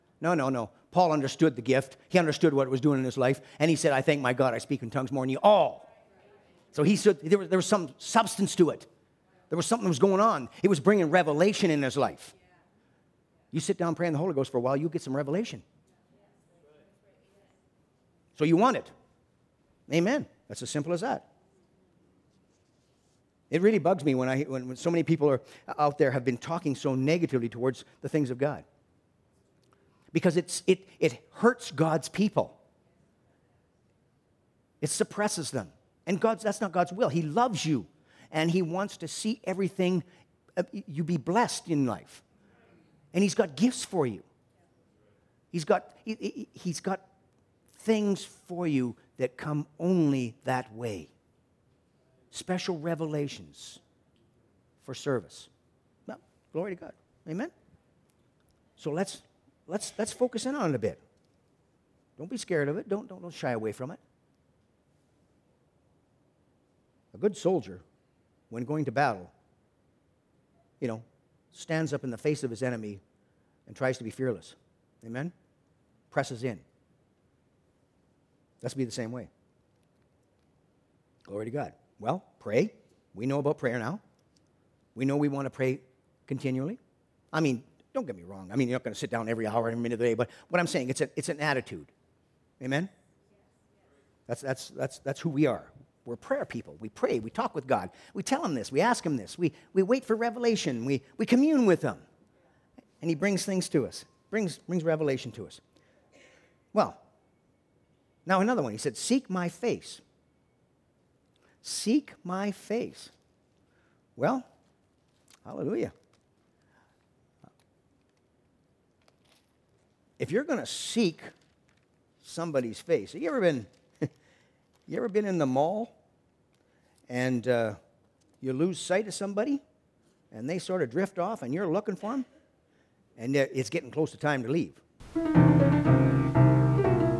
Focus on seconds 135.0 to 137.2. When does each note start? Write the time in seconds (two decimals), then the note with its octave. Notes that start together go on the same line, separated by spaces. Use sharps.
135.15 E4
135.25 D#4
135.35 E2 C3 D#3 D4
135.48 D4
135.60 C#4
135.72 D4
135.85 C#2 C3 D#3 D#4
136.35 C2 C3 D#3
136.78 G4
136.84 C2 A#2 F#4
137.00 E4